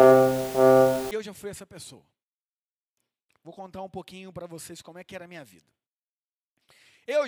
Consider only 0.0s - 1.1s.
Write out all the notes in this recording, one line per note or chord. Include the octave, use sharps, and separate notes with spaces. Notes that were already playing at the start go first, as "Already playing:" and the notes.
Already playing: C3
C3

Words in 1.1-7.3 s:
eu já fui essa pessoa. Vou contar um pouquinho para vocês como é que era a minha vida. Eu,